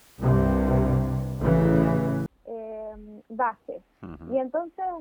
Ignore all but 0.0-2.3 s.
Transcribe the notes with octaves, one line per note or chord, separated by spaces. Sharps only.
C2 G2 C3
A1 C#3 E3